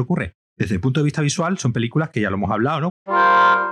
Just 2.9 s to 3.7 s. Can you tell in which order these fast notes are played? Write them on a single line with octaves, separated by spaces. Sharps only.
G3 F4 A#4 C5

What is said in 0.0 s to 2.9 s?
ocurre. Desde el punto de vista visual, son películas que ya lo hemos hablado, ¿no?